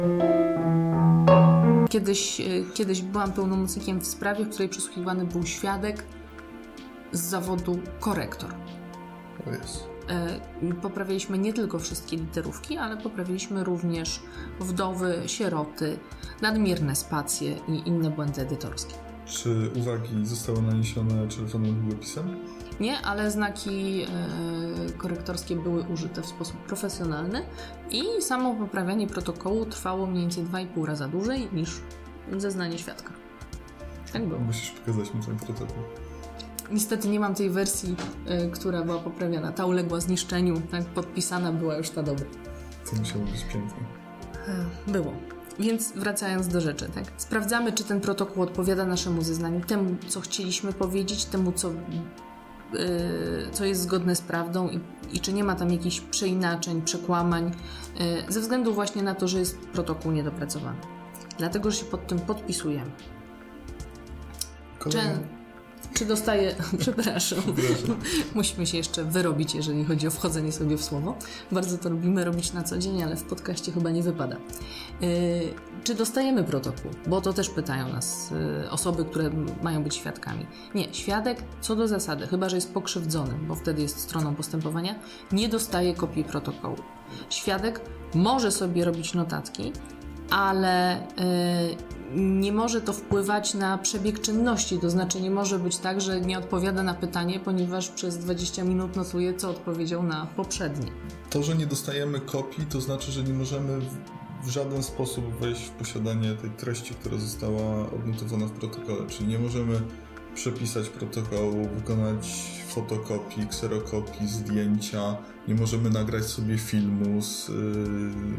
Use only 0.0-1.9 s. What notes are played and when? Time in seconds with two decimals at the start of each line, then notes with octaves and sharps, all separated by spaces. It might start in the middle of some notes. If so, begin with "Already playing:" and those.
Already playing: F3
0.20 E4
0.56 E3
0.92 E2
1.27 E2 C#5
1.63 A#3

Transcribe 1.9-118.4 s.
Kiedyś, e, kiedyś byłam pełnomocnikiem w sprawie, w której przesłuchiwany był świadek z zawodu korektor. O jest. E, Poprawialiśmy nie tylko wszystkie literówki, ale poprawiliśmy również wdowy, sieroty, nadmierne spacje i inne błędy edytorskie. Czy uwagi zostały naniesione czerwonym długopisem? Nie, ale znaki e, korektorskie były użyte w sposób profesjonalny i samo poprawianie protokołu trwało mniej więcej 2,5 raza dłużej niż zeznanie świadka. Tak było. Musisz pokazać mi ten protokół. Niestety nie mam tej wersji, e, która była poprawiana. Ta uległa zniszczeniu, tak podpisana była już ta dobra. To musiało być piękne. Było. Więc wracając do rzeczy, tak? Sprawdzamy, czy ten protokół odpowiada naszemu zeznaniu, temu, co chcieliśmy powiedzieć, temu, co, yy, co jest zgodne z prawdą i, i czy nie ma tam jakichś przeinaczeń, przekłamań, yy, ze względu właśnie na to, że jest protokół niedopracowany. Dlatego, że się pod tym podpisujemy. Kolejny. Czy dostaję, przepraszam, musimy się jeszcze wyrobić, jeżeli chodzi o wchodzenie sobie w słowo. Bardzo to lubimy robić na co dzień, ale w podcaście chyba nie wypada. Yy, czy dostajemy protokół? Bo to też pytają nas yy, osoby, które mają być świadkami. Nie, świadek co do zasady, chyba że jest pokrzywdzony, bo wtedy jest stroną postępowania, nie dostaje kopii protokołu. Świadek może sobie robić notatki, ale y, nie może to wpływać na przebieg czynności. To znaczy, nie może być tak, że nie odpowiada na pytanie, ponieważ przez 20 minut notuje, co odpowiedział na poprzednie. To, że nie dostajemy kopii, to znaczy, że nie możemy w, żaden sposób wejść w posiadanie tej treści, która została odnotowana w protokole. Czyli nie możemy przepisać protokołu, wykonać fotokopii, kserokopii, zdjęcia, nie możemy nagrać sobie filmu z, yy,